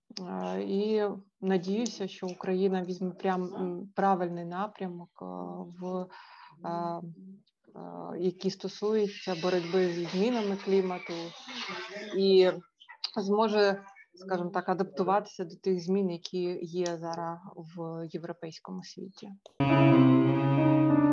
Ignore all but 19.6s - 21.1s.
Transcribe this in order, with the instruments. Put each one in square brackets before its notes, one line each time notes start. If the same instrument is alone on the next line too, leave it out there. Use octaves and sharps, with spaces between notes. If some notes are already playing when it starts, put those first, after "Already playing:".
Already playing: [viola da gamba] C#3
[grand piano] E4
E4
[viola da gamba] C3
C#3
[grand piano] D#4
D4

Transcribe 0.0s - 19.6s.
І надіюся, що Україна візьме прям правильний напрямок в які стосуються боротьби з змінами клімату, і зможе, скажімо так, адаптуватися до тих змін, які є зараз в європейському світі.